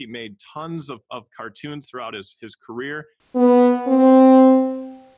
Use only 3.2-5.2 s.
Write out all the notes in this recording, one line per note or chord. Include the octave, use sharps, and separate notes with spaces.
B3
C4